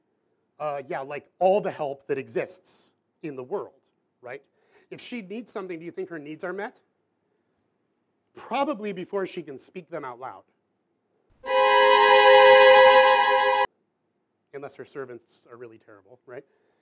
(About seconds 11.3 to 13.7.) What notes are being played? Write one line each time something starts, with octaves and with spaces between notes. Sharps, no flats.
G#4 C5 G#5 A#5 B5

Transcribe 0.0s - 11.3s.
Uh, yeah, like all the help that exists in the world, right? If she needs something, do you think her needs are met? probably before she can speak them out loud.